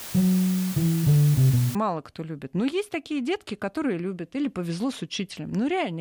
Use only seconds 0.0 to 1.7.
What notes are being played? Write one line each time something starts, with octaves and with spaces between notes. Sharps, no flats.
F#3
E3
D3
C3
B2